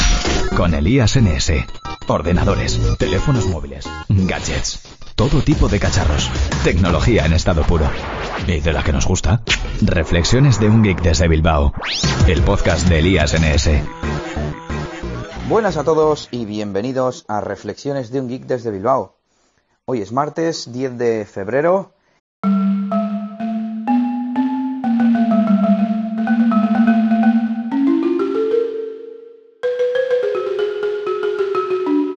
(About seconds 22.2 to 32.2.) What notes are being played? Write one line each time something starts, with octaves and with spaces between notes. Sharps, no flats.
G3
G#3
A3
B3
C4
A#3
A#3
A3
G#3
G3
G#3
A3
A3
A#3
A#3
G#3
A3
A#3
A3
A3
A#3
C#4
E4
F4
G4
A4
A#4
B4
B4
C5
B4
G#4
F#4
G4
G#4
G#4
F#4
G#4
G4
F#4
F#4
D4